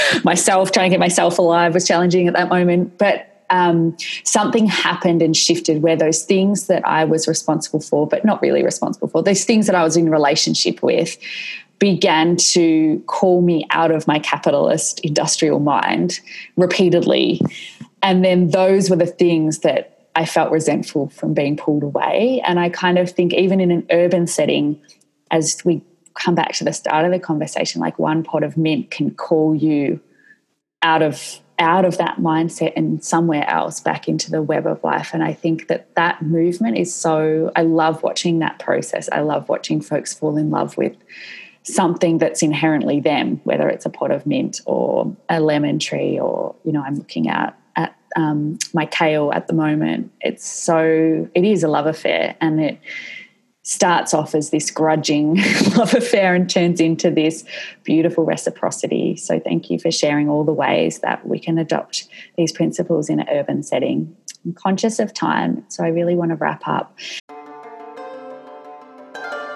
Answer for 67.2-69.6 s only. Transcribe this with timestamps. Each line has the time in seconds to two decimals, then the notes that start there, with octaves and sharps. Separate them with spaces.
67.29 D3
67.46 D4
67.63 A#3
67.80 D3
67.97 D3 C5
68.14 C4
68.30 G3
68.47 D3
68.64 D3
68.81 C4
68.98 G3
69.14 D3 G5
69.24 F5
69.31 C3 D5